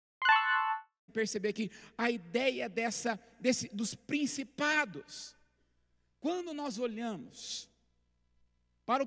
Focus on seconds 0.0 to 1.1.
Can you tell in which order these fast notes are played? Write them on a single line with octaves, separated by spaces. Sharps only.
C6 F#6 A5 C#6 E6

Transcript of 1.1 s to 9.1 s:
perceber que a ideia dessa, desse, dos principados, quando nós olhamos para o